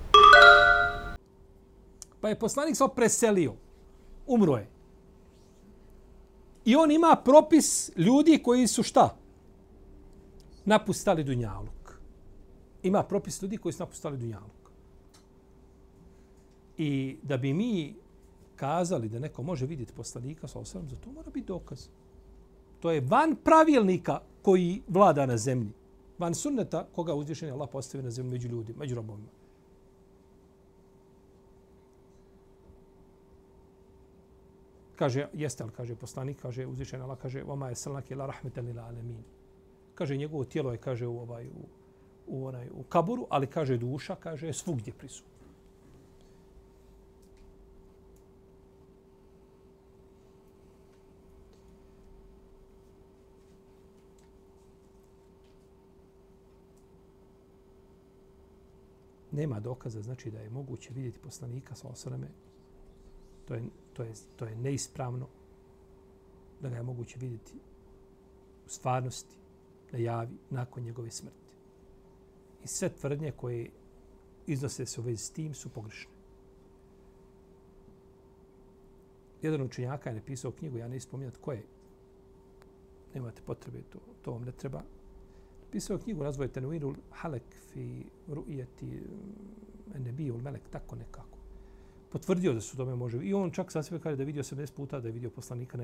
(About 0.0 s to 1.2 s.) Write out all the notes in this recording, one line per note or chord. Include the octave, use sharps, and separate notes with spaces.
G#4 D6
D#6
D5 F5 F#6
F6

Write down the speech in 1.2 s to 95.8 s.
pa je poslanik se preselio, umro je. I on ima propis ljudi koji su šta? Napustali dunjaluk. Ima propis ljudi koji su napustali dunjaluk. I da bi mi kazali da neko može vidjeti poslanika sa osram, za to mora biti dokaz. To je van pravilnika koji vlada na zemlji. Van sunneta koga uzvišen Allah postavio na zemlji među ljudima, među robovima. Kaže, jeste li, kaže poslanik, kaže uzvišen Allah, kaže, vama je srnak ila rahmetan ila alemin. Kaže, njegovo tijelo je, kaže, u, ovaj, u, u, onaj, u kaburu, ali kaže duša, kaže, je svugdje prisutna. nema dokaza znači da je moguće vidjeti poslanika sa osrame, to je, to, je, to je neispravno da ga je moguće vidjeti u stvarnosti, najavi nakon njegove smrti. I sve tvrdnje koje iznose se u vezi s tim su pogrešne. Jedan učenjaka je napisao knjigu, ja ne ispominjati ko je. Nemate potrebe, to, to vam ne treba pisao knjigu razvoj Tenuirul Halek fi ru'ijeti mm, Nebijul Melek, tako nekako. Potvrdio da su tome može. I on čak sa sebe kaže da vidio 70 puta da je vidio poslanika na